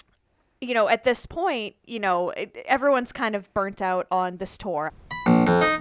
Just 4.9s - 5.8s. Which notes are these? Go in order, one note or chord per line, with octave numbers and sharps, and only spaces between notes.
B5
A#1
F2
D#4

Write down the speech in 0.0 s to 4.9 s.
you know, at this point, you know, it, everyone's kind of burnt out on this tour.